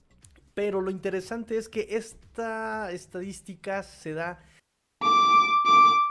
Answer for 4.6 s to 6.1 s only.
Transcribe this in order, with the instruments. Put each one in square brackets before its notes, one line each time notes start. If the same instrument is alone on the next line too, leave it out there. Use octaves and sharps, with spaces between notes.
[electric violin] D6
D6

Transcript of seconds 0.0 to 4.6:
Pero lo interesante es que esta estadística se da